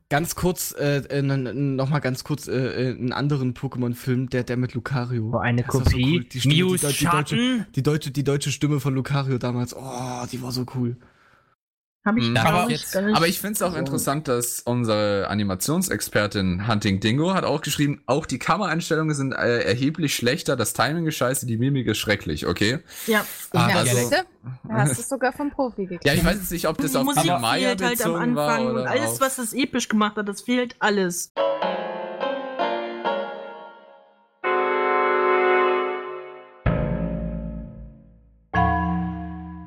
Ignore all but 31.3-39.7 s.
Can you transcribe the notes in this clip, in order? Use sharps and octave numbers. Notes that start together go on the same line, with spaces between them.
D#3 C#5 E5 B5
F3 F#3 G#3 A3
C4 C#4 C5
A#3 D4 F4
G#3 A#4 C#5
D3 G#3 C4 F#4
A1 C#3 F3
D#2 A2 F3 F5 F#5 B5